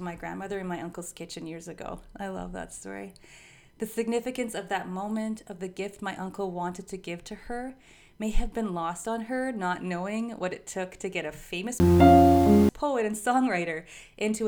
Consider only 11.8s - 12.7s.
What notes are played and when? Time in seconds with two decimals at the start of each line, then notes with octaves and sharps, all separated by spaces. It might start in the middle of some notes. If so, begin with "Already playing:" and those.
Already playing: F2 F3
12.00 C#4 F5
12.46 G#3